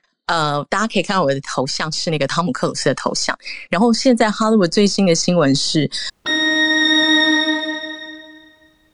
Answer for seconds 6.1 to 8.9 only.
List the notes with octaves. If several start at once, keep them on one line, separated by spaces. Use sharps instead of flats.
D#4 A#6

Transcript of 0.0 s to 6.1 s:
呃，大家可以看到我的头像是那个汤姆克鲁斯的头像。然后现在 Hollywood 最新的新闻是，